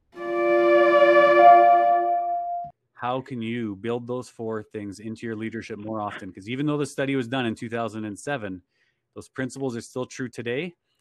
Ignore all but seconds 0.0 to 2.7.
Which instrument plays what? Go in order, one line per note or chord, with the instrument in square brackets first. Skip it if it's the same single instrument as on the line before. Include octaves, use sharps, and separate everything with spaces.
[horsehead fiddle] F4 D5
[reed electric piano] F5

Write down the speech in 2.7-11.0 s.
How can you build those four things into your leadership more often? Because even though the study was done in 2007, those principles are still true today.